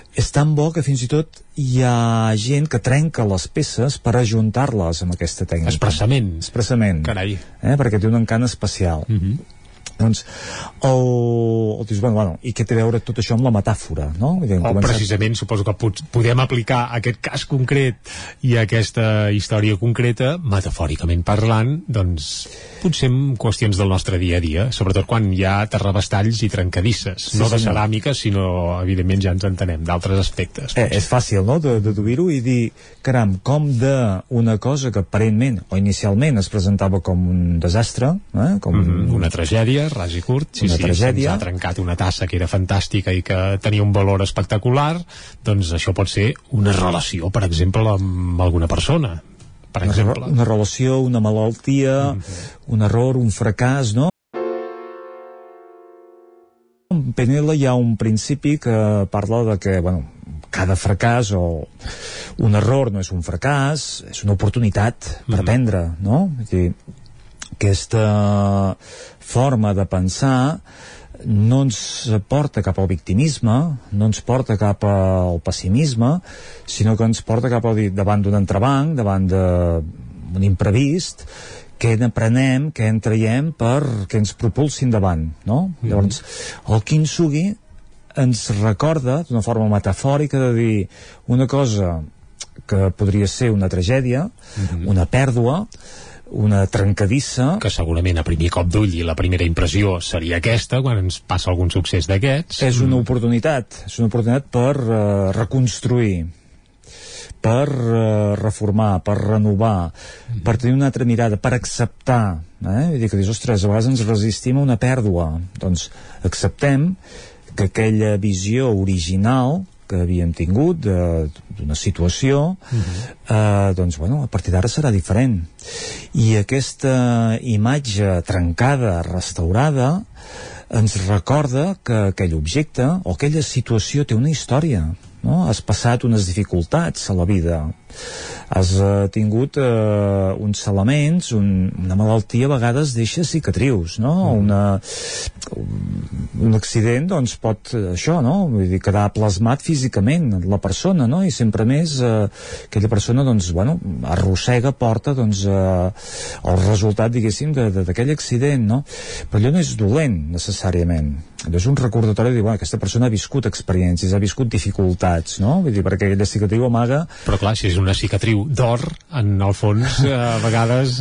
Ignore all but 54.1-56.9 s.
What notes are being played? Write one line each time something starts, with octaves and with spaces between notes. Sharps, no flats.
A#3 F4 F#4 A4 C5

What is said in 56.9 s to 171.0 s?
En PNL hi ha un principi que parla de que, bueno, cada fracàs o un error no és un fracàs, és una oportunitat per aprendre, no? Vull dir, aquesta forma de pensar no ens porta cap al victimisme, no ens porta cap al pessimisme, sinó que ens porta cap al dir, davant d'un entrebanc, davant d'un imprevist, què n'aprenem, què en traiem per que ens propulsi endavant, no? Mhm. Llavors, el kintsugi ens recorda d'una forma metafòrica de dir una cosa que podria ser una tragèdia, una pèrdua, una trencadissa. Que segurament a primer cop d'ull i la primera impressió seria aquesta quan ens passa algun succés d'aquests. És una oportunitat és una oportunitat per uh, reconstruir per uh, reformar, per renovar per tenir una altra mirada, per acceptar eh? Vull dir que dius, ostres, a vegades ens resistim a una pèrdua. Doncs acceptem que aquella visió original que havíem tingut de- d'una situació eh, doncs bueno, a partir d'ara serà diferent. I aquesta imatge trencada, restaurada ens recorda que aquell objecte o aquella situació té una història no? has passat unes dificultats a la vida has uh, tingut uh, uns elements un, una malaltia a vegades deixa cicatrius no? Mm. una, un accident doncs pot això, no? Vull dir, quedar plasmat físicament la persona, no? I sempre més uh, aquella persona doncs, bueno, arrossega, porta doncs, uh, el resultat, diguéssim, d'aquell accident, no? Però allò no és dolent, necessàriament és un recordatori de dir, bueno, aquesta persona ha viscut experiències, ha viscut dificultats, no? Vull dir, perquè aquella cicatriu amaga... Però clar, si és una cicatriu d'or, en el fons, eh, a vegades...